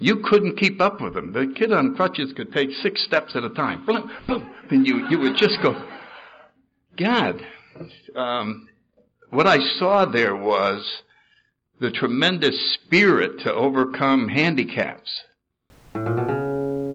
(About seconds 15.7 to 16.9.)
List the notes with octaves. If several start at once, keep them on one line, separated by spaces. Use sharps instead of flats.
A2
A#2
B2
C#3